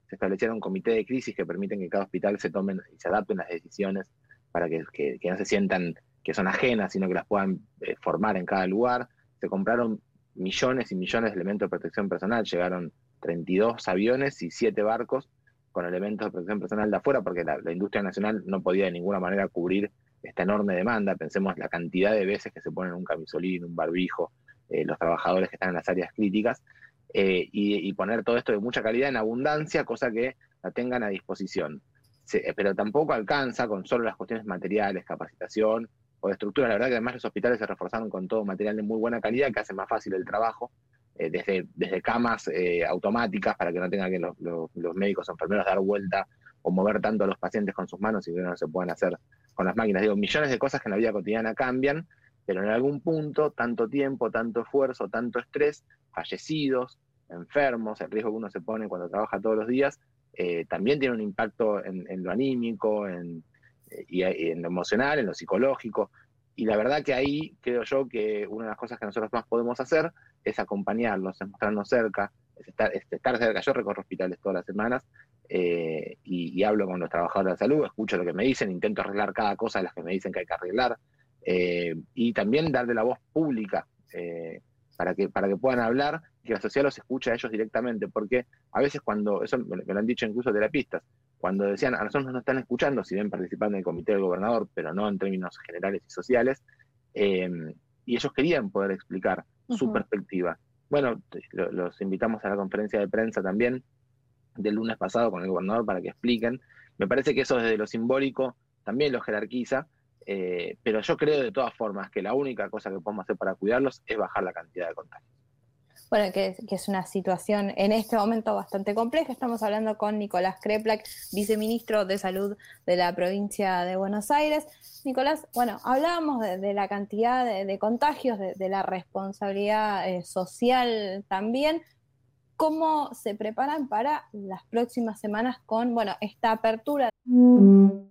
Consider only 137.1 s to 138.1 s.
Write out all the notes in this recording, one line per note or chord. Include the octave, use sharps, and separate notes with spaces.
B3
G3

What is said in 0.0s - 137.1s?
se establecieron comités de crisis que permiten que cada hospital se tomen y se adapten las decisiones para que, no se sientan que son ajenas, sino que las puedan eh, formar en cada lugar. Se compraron millones y millones de elementos de protección personal, llegaron 32 aviones y 7 barcos con elementos de protección personal de afuera, porque la, industria nacional no podía de ninguna manera cubrir esta enorme demanda. Pensemos la cantidad de veces que se ponen un camisolín, un barbijo, eh, los trabajadores que están en las áreas críticas, eh, y, poner todo esto de mucha calidad en abundancia, cosa que la tengan a disposición. pero tampoco alcanza con solo las cuestiones materiales, capacitación o de estructura. La verdad que además los hospitales se reforzaron con todo material de muy buena calidad que hace más fácil el trabajo, eh, desde, desde camas eh, automáticas para que no tengan que los, los, médicos o enfermeros dar vuelta o mover tanto a los pacientes con sus manos y que no se puedan hacer con las máquinas. Digo, millones de cosas que en la vida cotidiana cambian, pero en algún punto, tanto tiempo, tanto esfuerzo, tanto estrés, fallecidos, enfermos, el riesgo que uno se pone cuando trabaja todos los días, eh, también tiene un impacto en, lo anímico, en, eh, y en lo emocional, en lo psicológico. Y la verdad que ahí creo yo que una de las cosas que nosotros más podemos hacer es acompañarlos, es mostrarnos cerca, es estar, estar cerca. Yo recorro hospitales todas las semanas eh, y, hablo con los trabajadores de salud, escucho lo que me dicen, intento arreglar cada cosa de las que me dicen que hay que arreglar y también darle la voz pública para que, para que puedan hablar y que la sociedad los escuche a ellos directamente, porque a veces cuando, eso me, lo han dicho incluso terapistas, cuando decían a nosotros nos están escuchando, si ven participando en el comité del gobernador, pero no en términos generales y sociales, eh, y ellos querían poder explicar su perspectiva. Bueno, los invitamos a la conferencia de prensa también del lunes pasado con el gobernador para que expliquen. Me parece que eso desde lo simbólico también lo jerarquiza eh, pero yo creo de todas formas que la única cosa que podemos hacer para cuidarlos es bajar la cantidad de contagios. Bueno, que, es una situación en este momento bastante compleja. Estamos hablando con Nicolás Kreplak, viceministro de Salud de la provincia de Buenos Aires. Nicolás, bueno, hablábamos de, la cantidad de, contagios, de, la responsabilidad eh, social también. ¿Cómo se preparan para las próximas semanas con, bueno, esta apertura